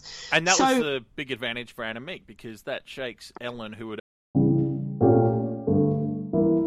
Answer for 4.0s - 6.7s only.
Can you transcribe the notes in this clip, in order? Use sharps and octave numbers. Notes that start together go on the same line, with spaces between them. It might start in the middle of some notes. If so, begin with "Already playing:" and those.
C#3 E3 G3
A#2 A3 C#4 G4
G2 D3 A3
E3 G3 A#3 E4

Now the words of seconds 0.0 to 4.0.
And that So- was the big advantage for Annemiek because that shakes Ellen, who had